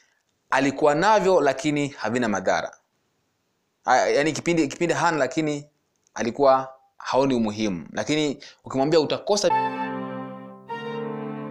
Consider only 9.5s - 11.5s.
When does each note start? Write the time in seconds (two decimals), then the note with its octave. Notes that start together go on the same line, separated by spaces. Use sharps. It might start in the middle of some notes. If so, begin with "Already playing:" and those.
Already playing: C3 G3 C4 A4 A5
10.69 D3 A3 C4 A#4 A#5